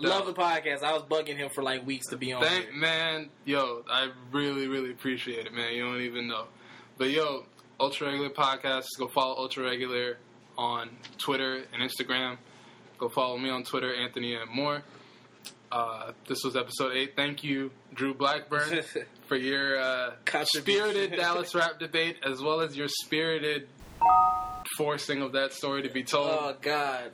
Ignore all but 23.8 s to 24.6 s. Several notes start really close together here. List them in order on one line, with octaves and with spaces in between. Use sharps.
A#5 F#5 D#6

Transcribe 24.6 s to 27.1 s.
forcing of that story to be told. Oh God.